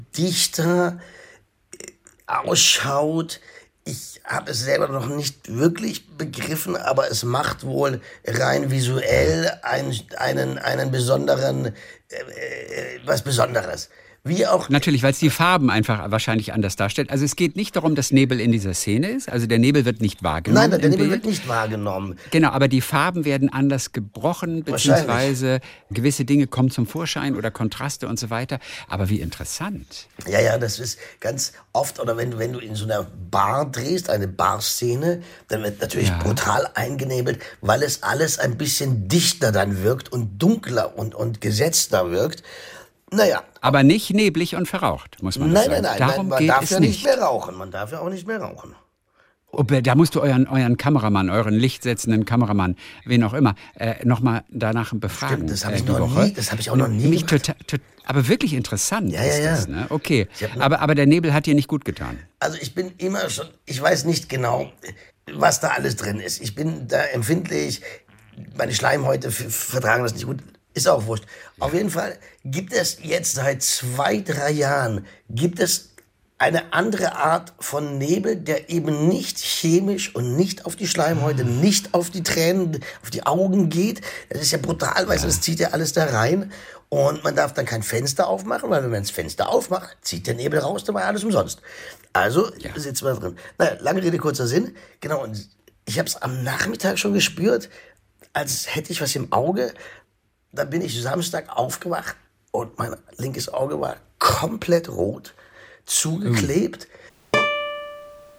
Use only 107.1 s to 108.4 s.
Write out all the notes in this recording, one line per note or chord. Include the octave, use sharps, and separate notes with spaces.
D5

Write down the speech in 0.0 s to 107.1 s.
dichter ausschaut. Ich habe es selber noch nicht wirklich begriffen, aber es macht wohl rein visuell ein, einen, einen besonderen, äh, äh, was Besonderes. Wie auch Natürlich, weil es die Farben einfach wahrscheinlich anders darstellt. Also es geht nicht darum, dass Nebel in dieser Szene ist. Also der Nebel wird nicht wahrgenommen. Nein, der Nebel Bild. wird nicht wahrgenommen. Genau, aber die Farben werden anders gebrochen, beziehungsweise gewisse Dinge kommen zum Vorschein oder Kontraste und so weiter. Aber wie interessant. Ja, ja, das ist ganz oft, oder wenn du, wenn du in so einer Bar drehst, eine Barszene, dann wird natürlich Ja. brutal eingenebelt, weil es alles ein bisschen dichter dann wirkt und dunkler und, und gesetzter wirkt. Naja, Aber nicht neblig und verraucht, muss man nein, sagen. nein, nein, Darum nein, man geht darf es ja nicht mehr rauchen. Man darf ja auch nicht mehr rauchen. Da musst du euren, euren Kameramann, euren lichtsetzenden Kameramann, wen auch immer, äh, nochmal danach befragen. Stimmt, das habe äh, ich die noch Woche. nie- das habe ich auch noch nie Mich gemacht. total, tot, aber wirklich interessant Ja, ist ja, ja. das. Ne? Okay, hab- aber, aber der Nebel hat dir nicht gut getan. Also ich bin immer schon, ich weiß nicht genau, was da alles drin ist. Ich bin da empfindlich, meine Schleimhäute vertragen das nicht gut. Ist auch wurscht. Auf jeden Fall gibt es jetzt seit zwei, drei Jahren, gibt es eine andere Art von Nebel, der eben nicht chemisch und nicht auf die Schleimhäute, nicht auf die Tränen, auf die Augen geht. Das ist ja brutal, weil das zieht ja alles da rein. Und man darf dann kein Fenster aufmachen, weil wenn man das Fenster aufmacht, zieht der Nebel raus, dann war alles umsonst. Also sitzen wir drin. Naja, lange Rede, kurzer Sinn. Genau, und ich habe es am Nachmittag schon gespürt, als hätte ich was im Auge. Dann bin ich Samstag aufgewacht und mein linkes Auge war komplett rot, zugeklebt.